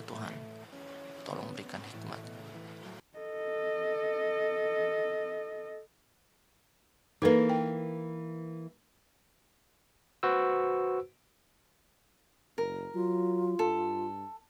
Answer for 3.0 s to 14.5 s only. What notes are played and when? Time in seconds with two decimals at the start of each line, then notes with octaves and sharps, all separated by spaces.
3.18 A4 D#5
7.22 E3 A#3 D#4 A4 B4
7.49 G5
10.23 F#4 B4 C5 E6
12.58 F#1 A#4
12.95 F#3 F4
13.59 G2 A4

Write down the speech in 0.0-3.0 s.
Tuhan. Tolong berikan hikmat.